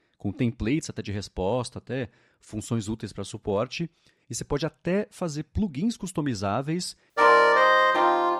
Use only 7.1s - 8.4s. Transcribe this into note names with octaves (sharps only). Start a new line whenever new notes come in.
F3 C4 D#4 G4 A#4 D5
C5 D#5
F3 C4 D#4 F4 G4